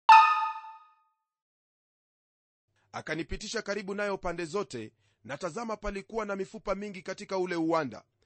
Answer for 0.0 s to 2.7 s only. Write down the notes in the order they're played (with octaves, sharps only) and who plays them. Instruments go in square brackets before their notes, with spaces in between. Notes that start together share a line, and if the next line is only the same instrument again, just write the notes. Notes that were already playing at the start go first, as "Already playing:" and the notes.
[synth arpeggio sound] A5 D#6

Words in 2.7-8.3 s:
Akanipitisha karibu nayo pande zote na tazama palikuwa na mifupa mingi katika ule uwanda.